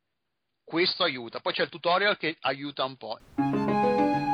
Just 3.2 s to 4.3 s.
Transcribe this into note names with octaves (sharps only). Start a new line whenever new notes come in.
C#3 G#5
G#3 A5
G#3 G#5
B3
D4
D3